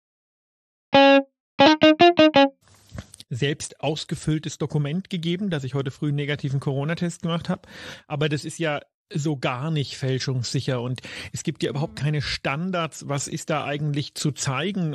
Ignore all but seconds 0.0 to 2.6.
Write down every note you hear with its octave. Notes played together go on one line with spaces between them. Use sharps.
C#4
C#4
D#4
D#4
F4
D#4
C#4